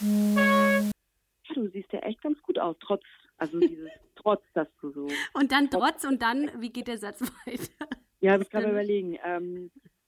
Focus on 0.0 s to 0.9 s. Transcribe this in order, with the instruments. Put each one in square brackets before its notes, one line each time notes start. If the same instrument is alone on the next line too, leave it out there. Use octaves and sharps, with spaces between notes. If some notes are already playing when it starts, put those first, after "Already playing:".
Already playing: [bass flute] G#3
[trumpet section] C#5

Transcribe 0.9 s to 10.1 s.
Ja, du siehst ja echt ganz gut aus, trotz also dieses Trotz, dass du so. Und dann Trotz und dann, wie geht der Satz weiter? Ja, ich kann mir überlegen. Ähm,